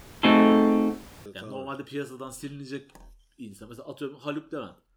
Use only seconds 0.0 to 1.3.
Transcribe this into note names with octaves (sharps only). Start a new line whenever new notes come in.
A3 C4 D#4 F#4 G#4 A4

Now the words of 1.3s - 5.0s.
Yani tabii. normalde piyasadan silinecek insan. Mesela atıyorum Haluk Levent.